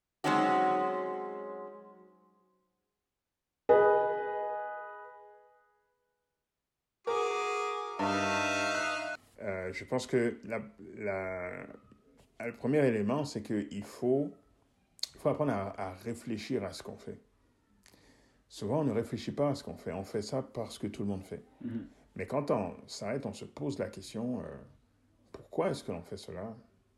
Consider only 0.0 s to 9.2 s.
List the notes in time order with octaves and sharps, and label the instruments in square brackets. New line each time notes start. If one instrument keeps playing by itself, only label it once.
[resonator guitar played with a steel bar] F#3 G#3 C4 C#4 D#4 F#4
[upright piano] G#4 B4 D#5
[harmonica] F#4 G#4 D6 [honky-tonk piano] A#4
[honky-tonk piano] G2 [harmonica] D#4 E5 F5
[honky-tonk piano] F#6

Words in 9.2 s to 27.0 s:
je pense que la, la- le premier élément, c'est qu'il faut, il faut apprendre à, à réfléchir à ce qu'on fait. Souvent, on ne réfléchit pas à ce qu'on fait. On fait ça parce que tout le monde fait. Mhm. Mais quand on s'arrête, on se pose la question, euh, pourquoi est-ce que l'on fait cela?